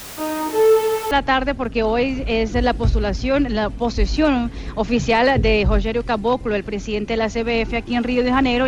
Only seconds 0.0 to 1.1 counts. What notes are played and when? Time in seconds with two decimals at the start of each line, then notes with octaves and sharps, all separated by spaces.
0.18 D#4
0.50 A4